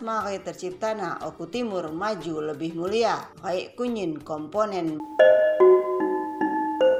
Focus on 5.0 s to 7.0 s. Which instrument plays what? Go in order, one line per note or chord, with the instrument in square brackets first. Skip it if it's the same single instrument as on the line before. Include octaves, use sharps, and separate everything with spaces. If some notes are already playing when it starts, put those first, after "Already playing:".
Already playing: [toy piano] D#4
C5 D#5
F#4
D#4
D#4
C5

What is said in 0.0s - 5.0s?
maka tercipta na Oku Timur maju lebih mulia. Baik kunyin komponen